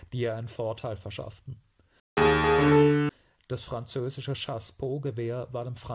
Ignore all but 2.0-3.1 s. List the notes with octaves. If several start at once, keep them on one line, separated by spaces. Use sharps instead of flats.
D#2 G#4
G#4
D3
A4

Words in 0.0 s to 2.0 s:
die ihr einen Vorteil verschafften.